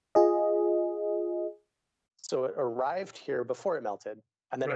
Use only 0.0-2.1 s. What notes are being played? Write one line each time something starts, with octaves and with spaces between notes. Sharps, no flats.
F4 G#4 D#5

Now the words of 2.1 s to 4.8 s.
So it arrived here before it melted, and then Right.